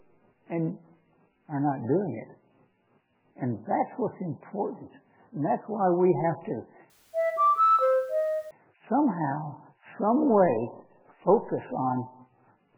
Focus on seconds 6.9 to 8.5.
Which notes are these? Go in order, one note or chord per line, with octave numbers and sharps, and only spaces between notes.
E5
D6
E6
C5
D#5